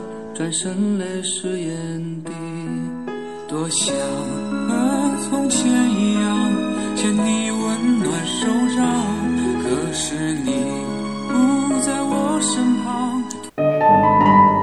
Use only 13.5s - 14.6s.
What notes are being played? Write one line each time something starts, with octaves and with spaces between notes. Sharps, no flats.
D3 D#5
A5
G#1
B5
G2 A#5
B5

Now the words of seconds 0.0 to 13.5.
转身泪湿眼底。多想和从前一样，牵你温暖手掌，可是你不在我身旁。